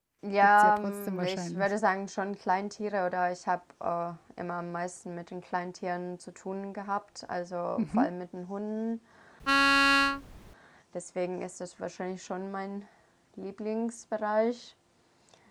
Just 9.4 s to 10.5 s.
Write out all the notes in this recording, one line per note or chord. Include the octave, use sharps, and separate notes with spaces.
C#4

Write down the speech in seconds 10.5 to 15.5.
Deswegen ist das wahrscheinlich schon mein Lieblingsbereich.